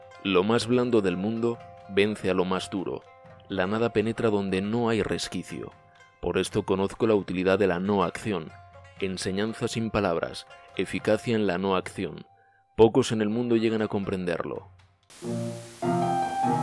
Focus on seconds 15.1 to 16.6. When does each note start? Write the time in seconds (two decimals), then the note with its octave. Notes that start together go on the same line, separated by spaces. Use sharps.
15.22 A#2 F3
15.82 C3 F3 F5
16.02 G5
16.22 G5
16.43 C3 D#3 G#5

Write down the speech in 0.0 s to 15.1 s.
Lo más blando del mundo vence a lo más duro. La nada penetra donde no hay resquicio. Por esto conozco la utilidad de la no acción. Enseñanza sin palabras, eficacia en la no acción. Pocos en el mundo llegan a comprenderlo.